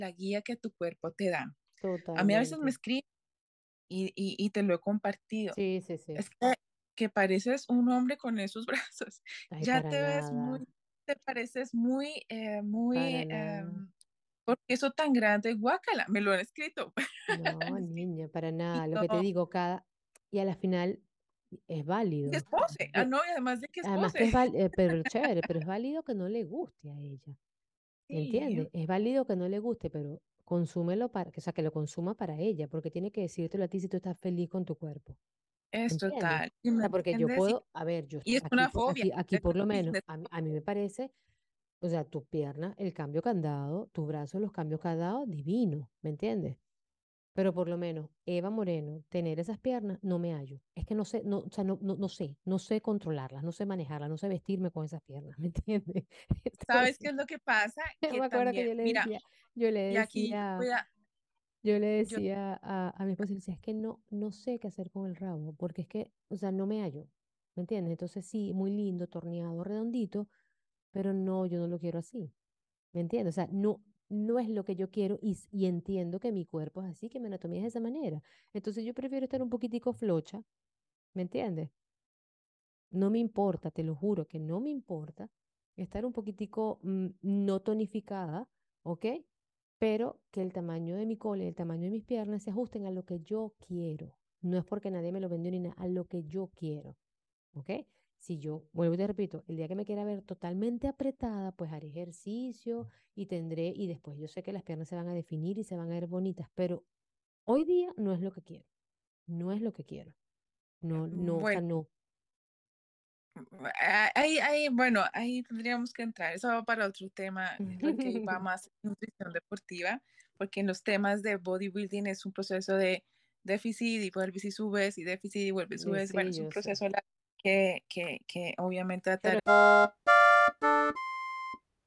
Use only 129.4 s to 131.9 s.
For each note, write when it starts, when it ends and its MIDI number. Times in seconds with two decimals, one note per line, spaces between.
129.47 129.84 56
129.47 129.84 77
130.07 130.48 74
130.07 130.48 77
130.63 130.90 62
130.63 130.90 69
130.96 131.53 84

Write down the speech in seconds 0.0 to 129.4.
la guía que tu cuerpo te da. A mí a veces me escriben y, y, y, te lo he compartido. Sí, sí, sí. Es que que pareces un hombre con esos brazos. ya te ves muy, te pareces muy, eh, muy, eh, porque eso tan grande, guácala, me lo han escrito. No, niña, para nada. Lo que te digo, cada, y a la final es válido. Es pose, ah, no, y además de que es además pose. Que es eh, pero chévere, pero es válido que no le guste a ella. ¿Entiendes? Es válido que no le guste, pero consúmelo para, o sea, que lo consuma para ella, porque tiene que decírtelo a ti si tú estás feliz con tu cuerpo. Es total. porque yo puedo, a ver, yo y es una fobia. Aquí, por lo menos, a, mí me parece, o sea, tu pierna, el cambio que han dado, tu brazo, los cambios dado, divino, ¿me entiendes? Pero por lo menos, Eva Moreno, tener esas piernas, no me hallo. Es que no sé, no, o sea, no, no, sé, no sé controlarlas, no sé manejarlas, no sé vestirme con esas piernas, ¿me entiendes? ¿Sabes qué es lo que pasa? Que me acuerdo que yo le decía, yo le decía, Yo le decía a, a mi esposa, le decía, es que no, no sé qué hacer con el rabo, porque es que, o sea, no me hallo, ¿me entiendes? Entonces sí, muy lindo, torneado, redondito, pero no, yo no lo quiero así, ¿me entiendes? O sea, no, no es lo que yo quiero y, y entiendo que mi cuerpo es así, que mi anatomía es de esa manera. Entonces yo prefiero estar un poquitico flocha, ¿me entiendes? No me importa, te lo juro que no me importa estar un poquitico mm, no tonificada, ¿ok? Pero que el tamaño de mi cola y el tamaño de mis piernas se ajusten a lo que yo quiero. No es porque nadie me lo vendió ni nada, a lo que yo quiero, ¿ok? Si yo, vuelvo y te repito, el día que me quiera ver totalmente apretada, pues haré ejercicio y tendré, y después yo sé que las piernas se van a definir y se van a ver bonitas, pero hoy día no es lo que quiero, no es lo que quiero. No, no, o sea, no. Ahí, ahí, bueno, ahí tendríamos que entrar. Eso va para otro tema, porque va más nutrición deportiva, porque en los temas de bodybuilding es un proceso de déficit y vuelves y subes, y déficit y vuelves y subes. bueno, es un proceso que, que, que, obviamente tratar